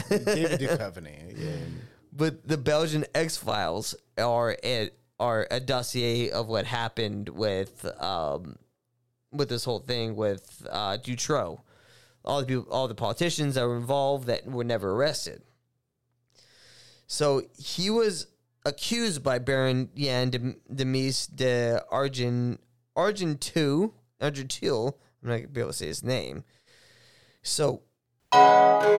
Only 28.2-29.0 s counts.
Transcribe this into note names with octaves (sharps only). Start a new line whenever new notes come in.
E3 G#3 C#4 F#5 B5
E3 G#3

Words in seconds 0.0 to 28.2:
David Duchovny. Yeah. but the Belgian X Files are a, are a dossier of what happened with um, with this whole thing with uh, Dutroux. All the people, all the politicians that were involved that were never arrested. So he was accused by Baron de, Demise de Argent Argentu Argentil. I'm not gonna be able to say his name. So